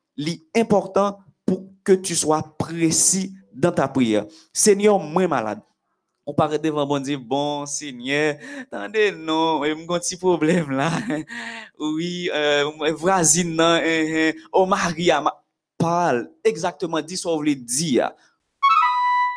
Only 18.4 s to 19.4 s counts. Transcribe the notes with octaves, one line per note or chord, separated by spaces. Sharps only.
C#6
E6
D#6
B5